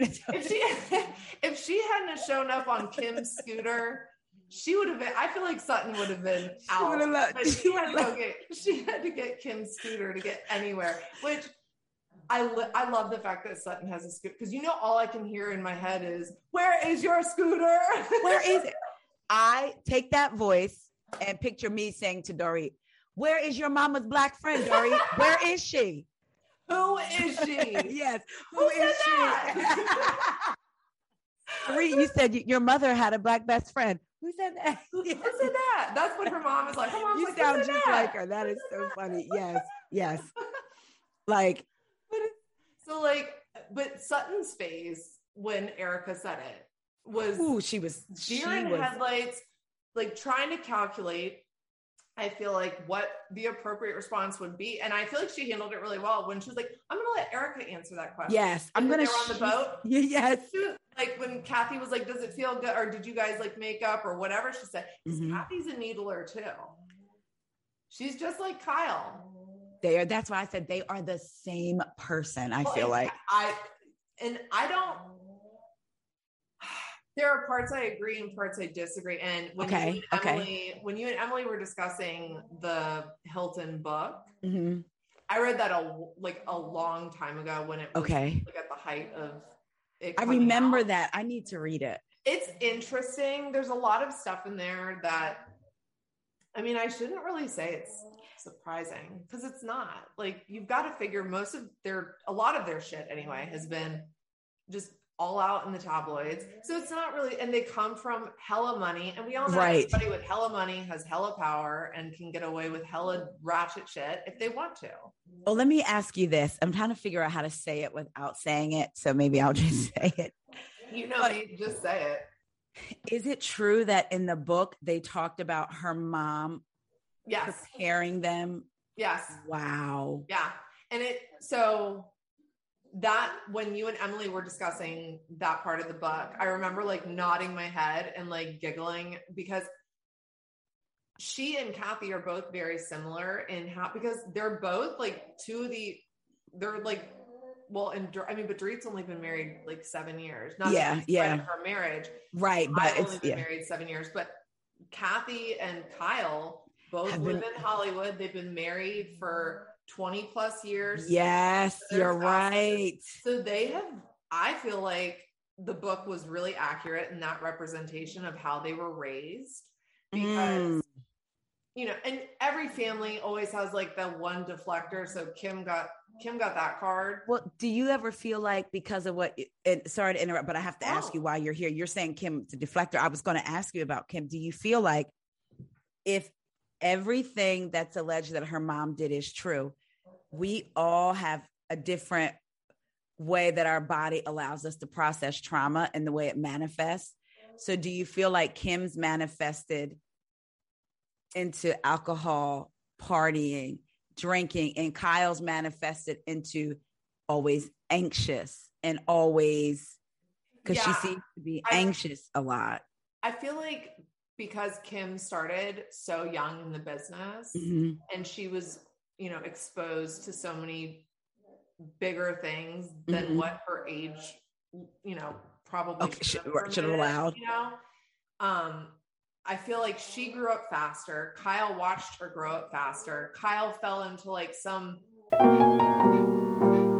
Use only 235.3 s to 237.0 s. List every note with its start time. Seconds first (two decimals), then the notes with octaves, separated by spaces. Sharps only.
235.32 E5
235.40 B2 A#3 G5
235.60 G#5
235.80 A#5
236.00 B2 G3 A#3 A#5
236.60 A#2 G3 A#3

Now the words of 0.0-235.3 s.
if she if she hadn't shown up on Kim's scooter, she would have been. I feel like Sutton would have been She out. would've left- but she had to go get. She had to get Kim's scooter to get anywhere. Which I li- I love the fact that Sutton has a scooter because you know all I can hear in my head is "Where is your scooter? Where is it? I take that voice and picture me saying to Dorit, Where is your mama's black friend, Dorit? Where is she? Who is she? yes. Who Who is she? Dorit, you said your mother had a black best friend. Who said that? Who said that? That's what her mom is like. Her mom's you like, "Who sound just that?" like her. That is so funny. Yes, yes. Like, So like, but Sutton's face when Erika said it was ooh, she was. She deer in was. headlights, like trying to calculate. I feel like what the appropriate response would be, and I feel like she handled it really well when she was like, "I'm going to let Erika answer that question." Yes, I'm gonna. they were on the boat? Yes. She was- Like when Kathy was like, "Does it feel good?" or "Did you guys like make up?" or whatever she said. Mhm. Kathy's a needler too. She's just like Kyle. They are. That's why I said they are the same person. I Well, feel like. I and I don't. There are parts I agree and parts I disagree. And when Okay, you and okay. Emily, when you and Emily were discussing the Hilton book, Mhm. I read that a like a long time ago when it was Okay. like at the height of. I remember out. that. I need to read it. It's interesting. There's a lot of stuff in there that I mean, I shouldn't really say it's surprising because it's not. Like you've got to figure most of their a lot of their shit anyway has been just all out in the tabloids. So it's not really, and they come from hella money. And we all know Right. everybody with hella money has hella power and can get away with hella ratchet shit if they want to. Well, let me ask you this. I'm trying to figure out how to say it without saying it. So maybe I'll just say it. You know, me, just say it. Is it true that in the book they talked about her mom Yes. preparing them? Yes. Wow. Yeah. And it, so that when you and Emily were discussing that part of the book, I remember like nodding my head and like giggling because she and Kathy are both very similar in how, because they're both like two of the, they're like, well, and I mean, but Dorit's only been married like seven years. Not Yeah, yeah. her marriage. Right. But I've it's only been yeah. married seven years, but Kathy and Kyle both Have live been- in Hollywood. They've been married for 20 plus years. Yes, you're right. So they have, I feel like the book was really accurate in that representation of how they were raised because, Mm. you know, and every family always has like the one deflector. So Kim got, Kim got that card. Well, do you ever feel like because of what? And sorry to interrupt, but I have to ask Oh. you while you're here. You're saying Kim to deflector. I was going to ask you about Kim. Do you feel like if everything that's alleged that her mom did is true, we all have a different way that our body allows us to process trauma and the way it manifests. So, do you feel like Kim's manifested into alcohol, partying, drinking, and Kyle's manifested into always anxious and always because Yeah. she seems to be anxious a lot. I feel like because Kim started so young in the business Mhm. and she was, you know, exposed to so many bigger things than Mhm. what her age, you know, probably Okay, should- have should have allowed. You know, um, I feel like she grew up faster. Kyle watched her grow up faster. Kyle fell into like some